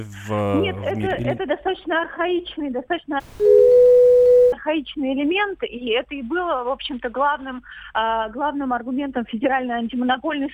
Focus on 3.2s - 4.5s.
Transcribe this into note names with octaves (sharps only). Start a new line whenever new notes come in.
G#4
B4
B4
B4
B4
B4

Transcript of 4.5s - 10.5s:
архаичный элемент, и это и было, в общем-то, главным, э, главным аргументом Федеральной антимонопольной